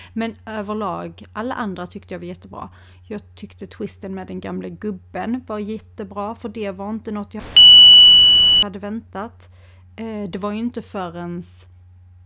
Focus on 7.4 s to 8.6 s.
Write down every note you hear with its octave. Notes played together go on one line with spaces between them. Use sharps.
F#7